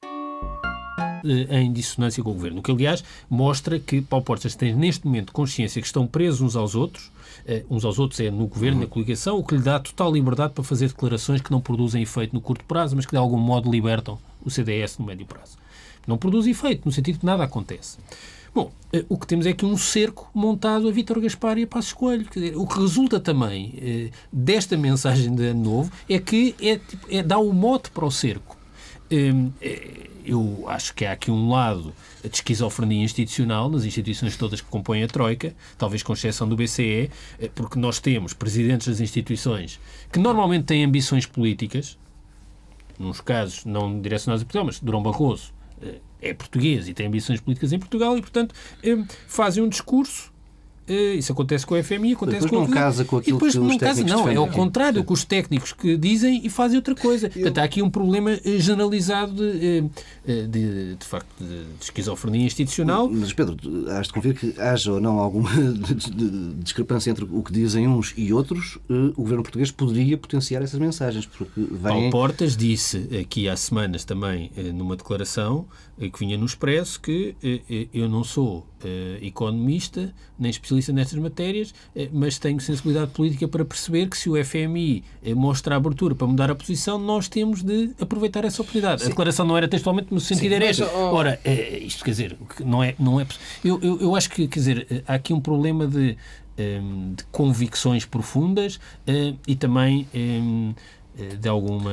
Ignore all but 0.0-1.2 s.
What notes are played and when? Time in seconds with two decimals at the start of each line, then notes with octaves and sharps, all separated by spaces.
0.03 D4 F#4 C#6
0.42 G1
0.64 B1 F5 F6
0.98 F3 A3 G#5